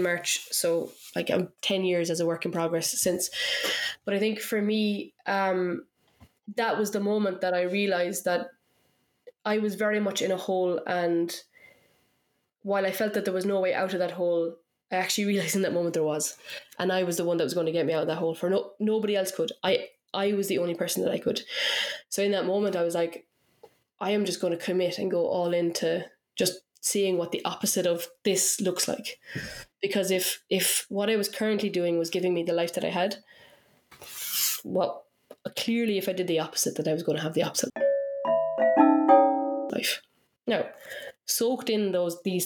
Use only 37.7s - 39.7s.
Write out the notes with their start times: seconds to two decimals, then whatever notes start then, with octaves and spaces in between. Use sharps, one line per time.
37.76 C#5 D#5
38.25 E5 B5
38.58 C5 E5 F5
38.77 C#4 D#4 D#5 A5 E6
39.08 E4 A4 C#5 D5 G5 D#6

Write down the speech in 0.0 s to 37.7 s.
March, so like I'm 10 years as a work in progress since. But I think for me, um, that was the moment that I realized that I was very much in a hole, and while I felt that there was no way out of that hole, I actually realized in that moment there was, and I was the one that was going to get me out of that hole. For no nobody else could. I I was the only person that I could. So in that moment, I was like, I am just going to commit and go all into just seeing what the opposite of this looks like. Because if if what I was currently doing was giving me the life that I had, well, clearly if I did the opposite, that I was going to have the opposite